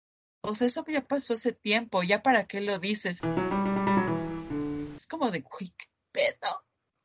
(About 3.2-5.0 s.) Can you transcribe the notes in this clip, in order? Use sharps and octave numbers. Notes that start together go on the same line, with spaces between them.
E3
F#3
G3
G3
G3
G3
F#3
E3
D3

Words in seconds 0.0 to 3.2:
O sea, eso ya pasó hace tiempo, ya para qué lo dices.